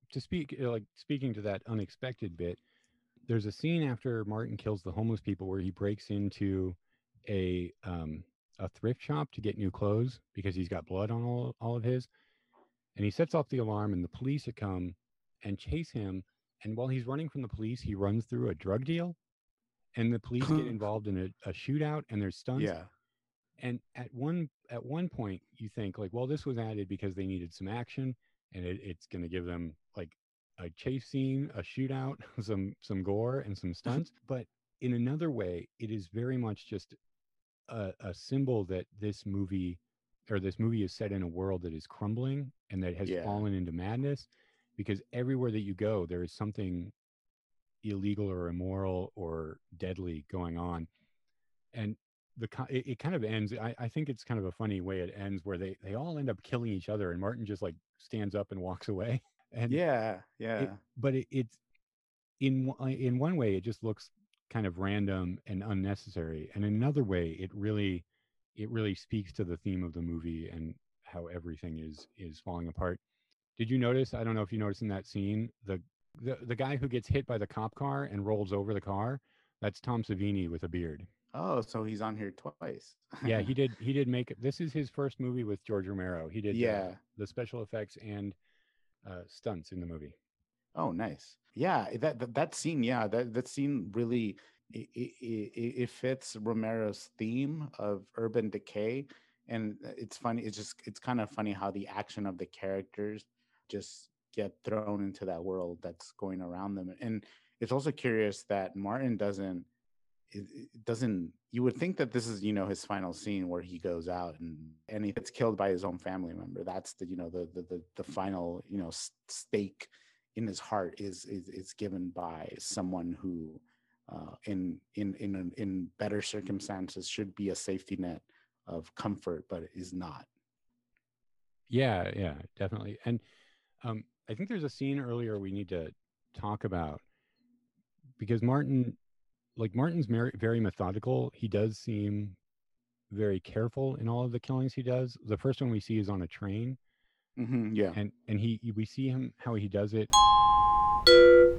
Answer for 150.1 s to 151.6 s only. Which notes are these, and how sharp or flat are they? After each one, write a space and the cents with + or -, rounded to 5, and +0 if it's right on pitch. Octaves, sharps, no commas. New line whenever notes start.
G#5 +0 C6 +0
F4 +0 B4 +0